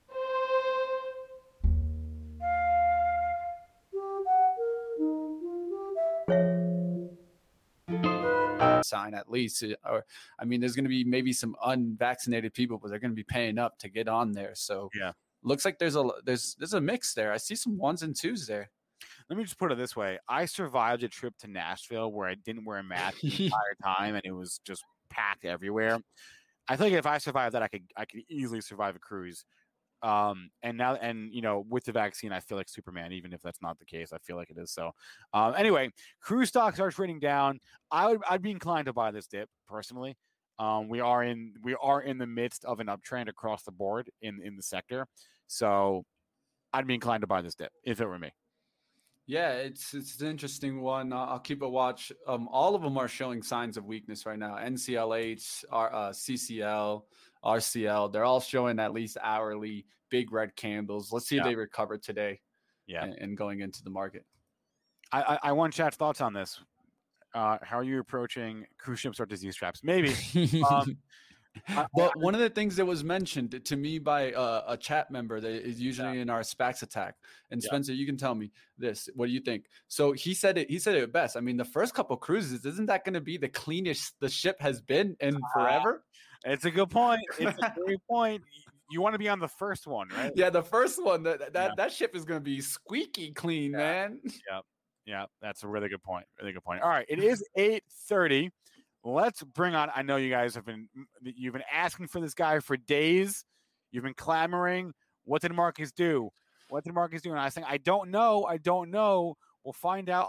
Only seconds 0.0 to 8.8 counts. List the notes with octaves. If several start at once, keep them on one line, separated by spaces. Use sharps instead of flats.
C5
D#2
F5
G4
F#5
A#4
D#4
F4
G4
E5
F3 G#4 C#5 E5
F3 E4 A4
D#4 F4 C5 D#6
D2 G#2 B4 F5
B1 D#5 G5 E6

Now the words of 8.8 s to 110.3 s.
sign, at least. Or, I mean, there's going to be maybe some unvaccinated people, but they're going to be paying up to get on there. So yeah, looks like there's a there's there's a mix there. I see some ones and twos there. Let me just put it this way: I survived a trip to Nashville where I didn't wear a mask the entire time, and it was just packed everywhere. I think if I survived that, I could I could easily survive a cruise. Um, and now, and you know, with the vaccine, I feel like Superman. Even if that's not the case, I feel like it is. So, um, anyway, cruise stocks are trading down. I would I'd be inclined to buy this dip personally. Um, we are in we are in the midst of an uptrend across the board in in the sector, so I'd be inclined to buy this dip if it were me. Yeah, it's it's an interesting one. I'll keep a watch. Um, all of them are showing signs of weakness right now. NCLH, R, uh, CCL, RCL, they're all showing at least hourly big red candles. Let's see yeah. if they recover today. Yeah, and, and going into the market. I, I, I want chat's thoughts on this. Uh, how are you approaching cruise ships or disease traps? Maybe. um, but one of the things that was mentioned to me by uh, a chat member that is usually yeah. in our SPACs attack, and Spencer, you can tell me this. What do you think? So he said it. He said it best. I mean, the first couple cruises isn't that going to be the cleanest the ship has been in uh, forever? It's a good point. It's a great point. You want to be on the first one, right? Yeah, the first one. That that, yeah. that ship is going to be squeaky clean, yeah. man. Yeah, yeah, that's a really good point. Really good point. All right, it is eight thirty let's bring on. I know you guys have been you've been asking for this guy for days. You've been clamoring. What did Markus do? What did Markus do? And I was saying, I don't know. I don't know. We'll find out